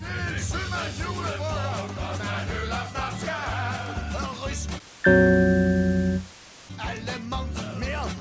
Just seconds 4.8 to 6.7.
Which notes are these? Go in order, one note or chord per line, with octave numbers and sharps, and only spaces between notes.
A#1 F2 F#3 G6 A6